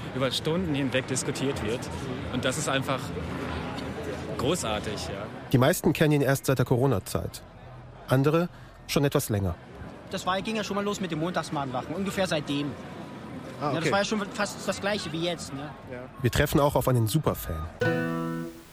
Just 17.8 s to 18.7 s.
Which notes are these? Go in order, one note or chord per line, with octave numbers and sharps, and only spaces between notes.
E3 B3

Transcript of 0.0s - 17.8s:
über Stunden hinweg diskutiert wird. Und das ist einfach großartig. Ja. Die meisten kennen ihn erst seit der Corona-Zeit. Andere schon etwas länger. Das war, ging ja schon mal los mit dem Montagsmahnwachen, ungefähr seitdem. Ah, okay. ja, das war ja schon fast das gleiche wie jetzt. Ne? Ja. Wir treffen auch auf einen Superfan.